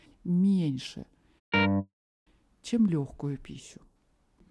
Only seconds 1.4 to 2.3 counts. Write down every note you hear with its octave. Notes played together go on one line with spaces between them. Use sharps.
G2 A#4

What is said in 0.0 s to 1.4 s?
меньше,